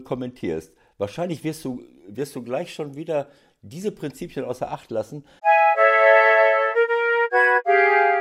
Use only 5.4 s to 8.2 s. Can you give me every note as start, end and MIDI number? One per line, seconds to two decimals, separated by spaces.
5.43 5.74 76
5.43 5.74 80
5.75 6.71 69
5.75 6.71 73
5.75 6.71 76
6.74 6.83 70
6.87 7.23 70
7.31 7.55 66
7.31 7.55 71
7.31 7.55 92
7.65 8.18 67
7.65 8.18 68
7.65 8.18 77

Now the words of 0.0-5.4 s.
kommentierst. Wahrscheinlich wirst du, wirst du gleich schon wieder diese Prinzipien außer Acht lassen,